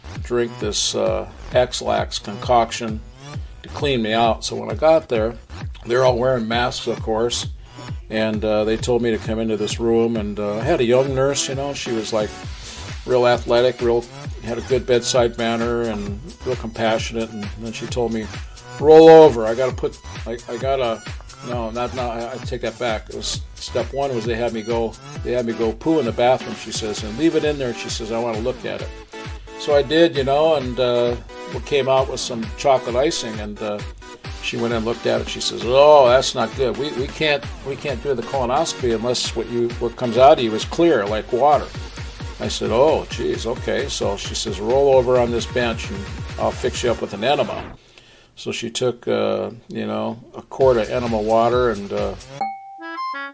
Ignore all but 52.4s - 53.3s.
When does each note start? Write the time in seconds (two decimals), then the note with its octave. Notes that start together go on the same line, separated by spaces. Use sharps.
52.41 G5
52.81 E4
52.97 C6
53.14 C#4